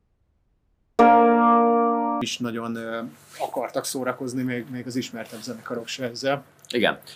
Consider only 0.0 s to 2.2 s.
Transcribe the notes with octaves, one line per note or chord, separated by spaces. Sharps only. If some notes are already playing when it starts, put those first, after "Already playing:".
A#3 D4 A#4